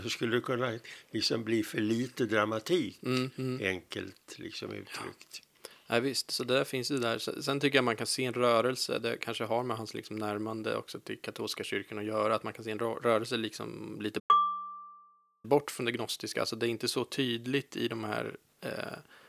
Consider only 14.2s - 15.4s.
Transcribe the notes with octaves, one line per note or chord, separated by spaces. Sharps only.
D6